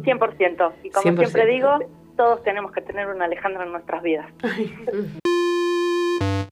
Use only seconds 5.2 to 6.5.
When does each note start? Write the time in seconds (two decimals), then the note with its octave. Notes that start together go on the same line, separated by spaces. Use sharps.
5.25 F4
6.21 G2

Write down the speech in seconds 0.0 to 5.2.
100%. Y como 100%. siempre digo, todos tenemos que tener un Alejandro en nuestras vidas.